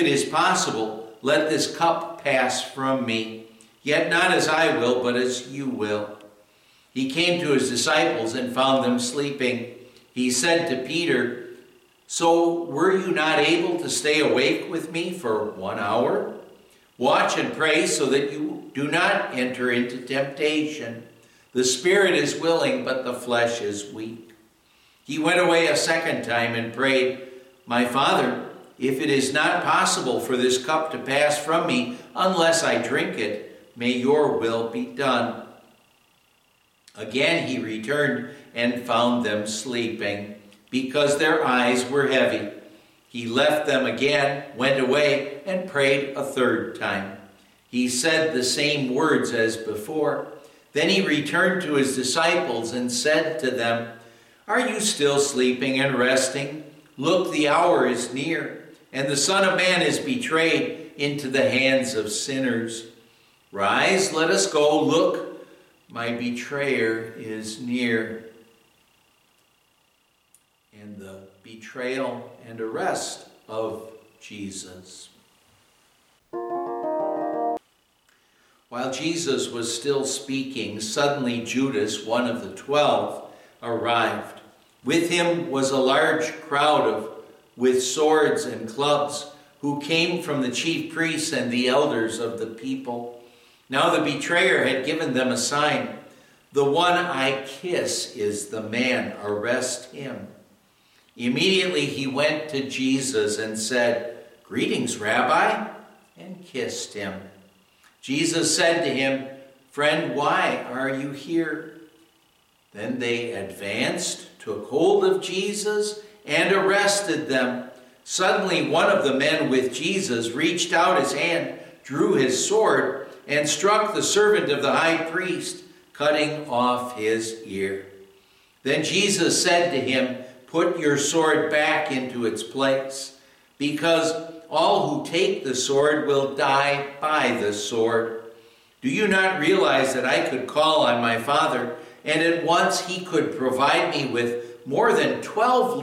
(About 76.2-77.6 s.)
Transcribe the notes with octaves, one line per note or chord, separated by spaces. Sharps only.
A#3 F4
F4
C#4
A#3
D#4
G3 G4
A#3 D#4
A#3